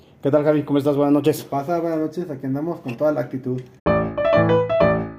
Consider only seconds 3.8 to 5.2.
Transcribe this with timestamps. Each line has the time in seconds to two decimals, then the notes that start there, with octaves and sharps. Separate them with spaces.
3.86 A1 D5
4.18 D5
4.25 E5
4.33 A2 E3 D5
4.49 B4
4.69 E5
4.80 A1 D5